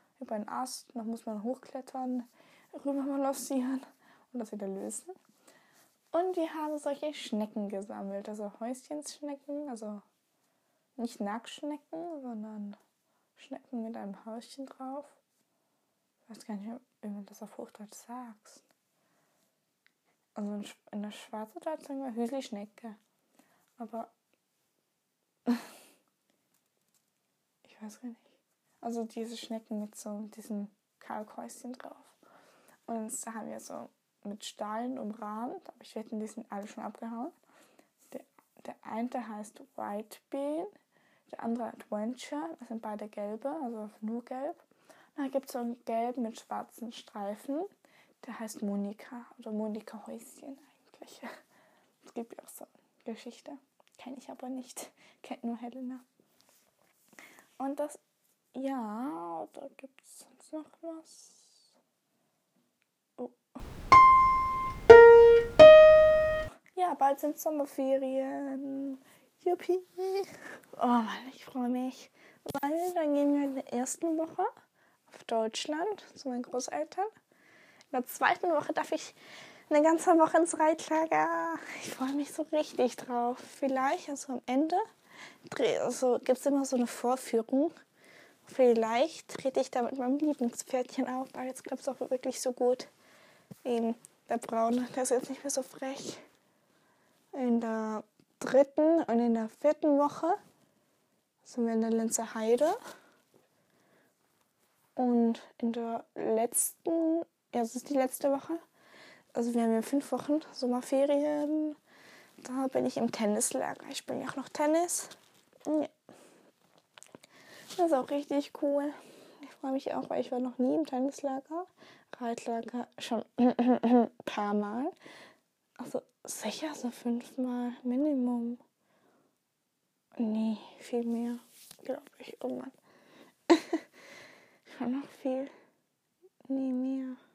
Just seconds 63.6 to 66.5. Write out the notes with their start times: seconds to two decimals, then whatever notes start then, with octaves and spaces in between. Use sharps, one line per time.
63.92 C6
64.90 A#4
65.59 D#5